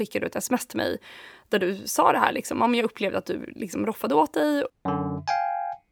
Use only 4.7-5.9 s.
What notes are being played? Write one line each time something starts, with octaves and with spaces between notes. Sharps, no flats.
F#2 D3
F5 G5 G#5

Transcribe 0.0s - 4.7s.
skickade du ett sms till mig där du sa det här, liksom, om jag upplevde att du liksom roffade åt dig.